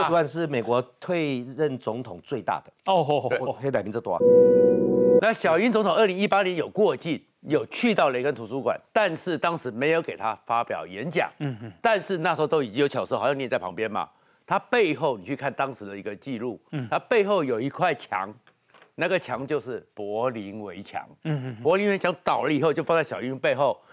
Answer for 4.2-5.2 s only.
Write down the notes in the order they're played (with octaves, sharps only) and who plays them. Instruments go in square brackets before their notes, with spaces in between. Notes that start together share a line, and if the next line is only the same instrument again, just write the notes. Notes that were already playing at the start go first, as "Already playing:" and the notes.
Already playing: [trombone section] C2 A#2 F#3 B3 B4
B4